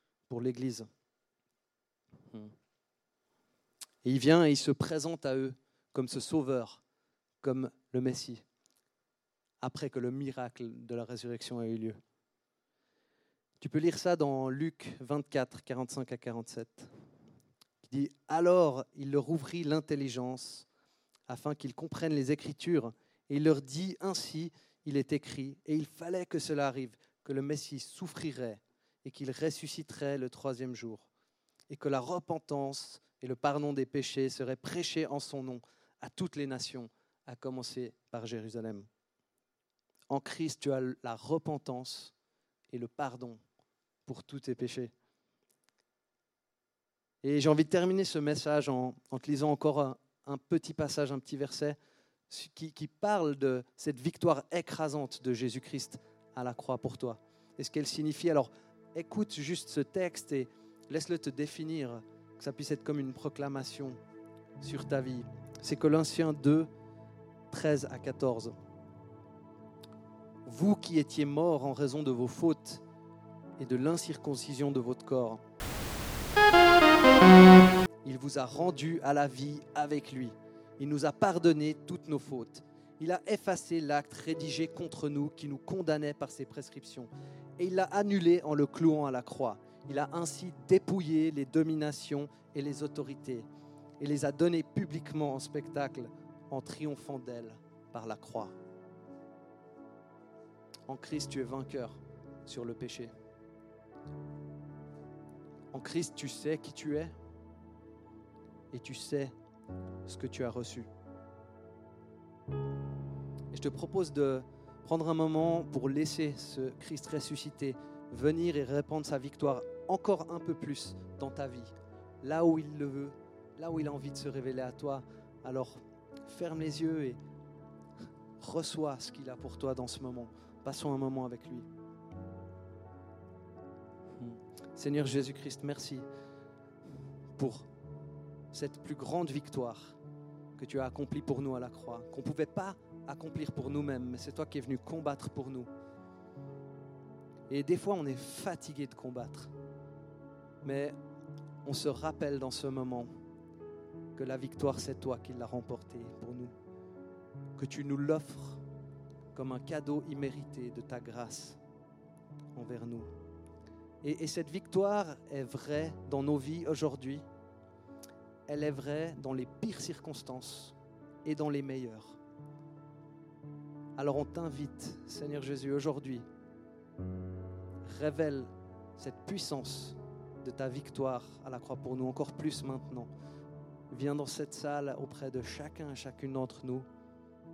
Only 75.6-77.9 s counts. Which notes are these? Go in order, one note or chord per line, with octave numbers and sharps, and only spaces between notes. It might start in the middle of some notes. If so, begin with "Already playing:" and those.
G#4
F4
D#4
C4
F#3